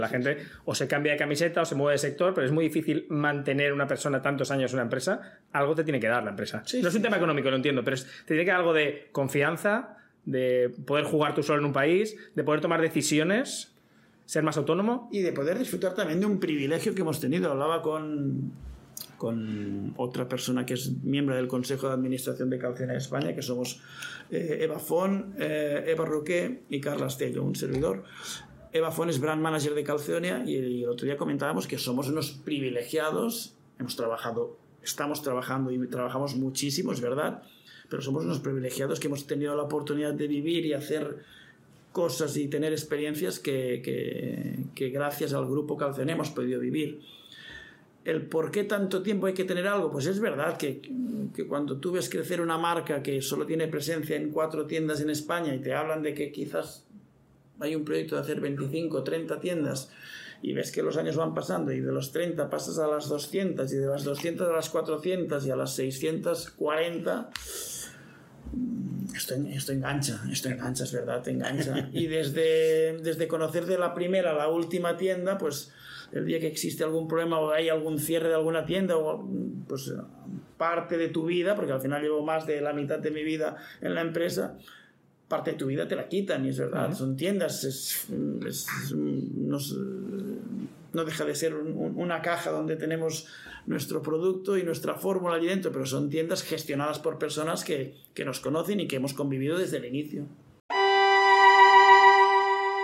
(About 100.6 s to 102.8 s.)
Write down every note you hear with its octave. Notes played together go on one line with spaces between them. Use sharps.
G4 B5